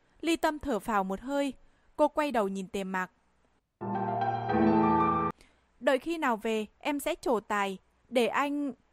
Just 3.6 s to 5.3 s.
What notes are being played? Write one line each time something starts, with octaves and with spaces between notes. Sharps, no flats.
A#2 G3 A#3 A5
G5
F5
G5
E2 E3 A3 G5
A5
D6
D6